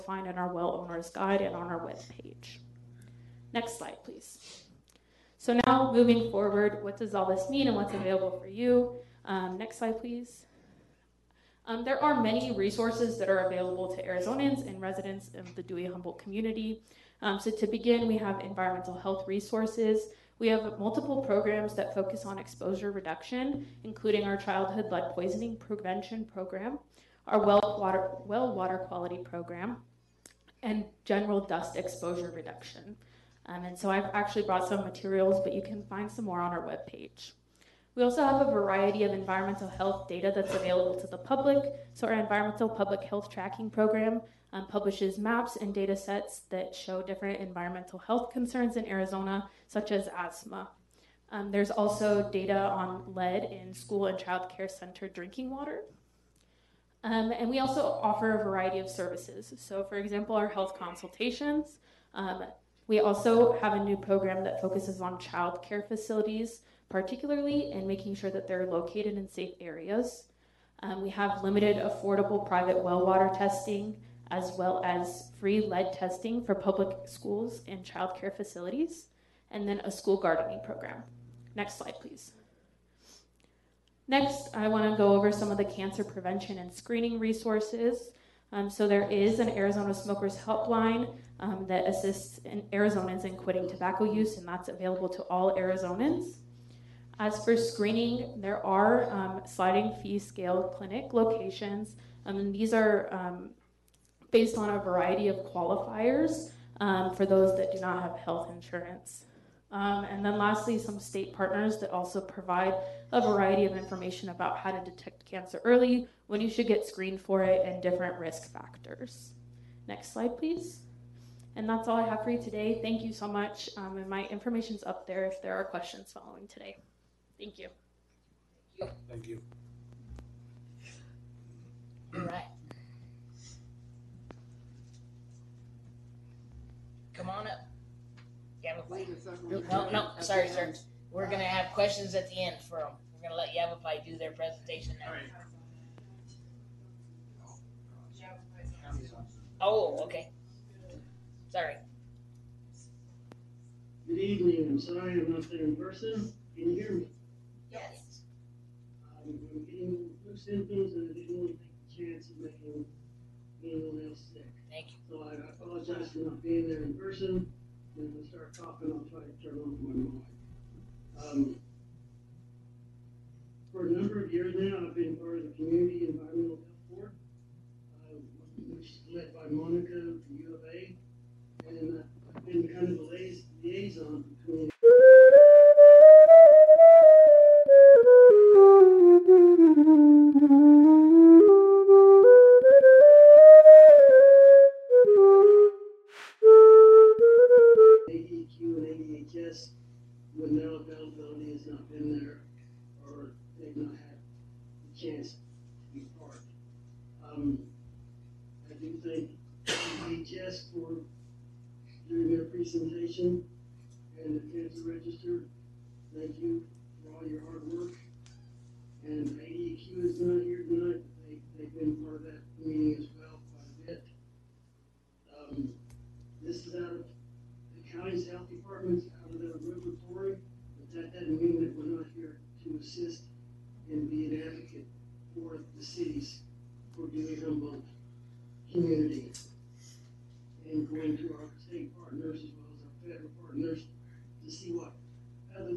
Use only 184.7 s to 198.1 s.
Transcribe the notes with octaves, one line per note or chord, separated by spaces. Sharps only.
A#4
B4
C5
C#5
D5
D5
D#5
E5
D5
D#5
D#5
E5
D#5
D5
C#5
A#4
B4
G#4
G4
F#4
F4
F#4
F4
E4
D#4
D4
D#4
D4
C#4
D4
C#4
D4
D#4
E4
G#4
G4
G4
B4
C5
C#5
C5
D5
D#5
D#5
D5
C#5
C5
C#5
B4
G#4
G4
G#4
A4
A#4
B4
B4
A#4
A4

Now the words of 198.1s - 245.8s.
ADQ and ADHS when their availability has not been there or they've not had the chance to be part. Um, I do thank ADHS for doing their presentation and the cancer register. Thank you for all your hard work. And ADQ is not here tonight, but they, they've been part of that meeting as well quite a bit. Um, this is out of county's health department's out of the regulatory, but that doesn't mean that we're not here to assist and be an advocate for the cities, for Dewey Humboldt community. And going to our state partners as well as our federal partners to see what other